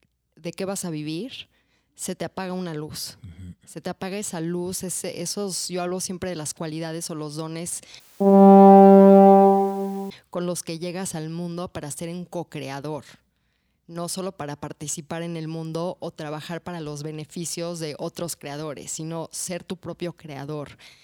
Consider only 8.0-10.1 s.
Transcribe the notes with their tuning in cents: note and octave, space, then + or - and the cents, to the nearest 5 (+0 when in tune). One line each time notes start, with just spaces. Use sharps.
G3 +0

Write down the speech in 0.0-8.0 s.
de qué vas a vivir, se te apaga una luz. Se te apaga esa luz, ese, esos, yo hablo siempre de las cualidades o los dones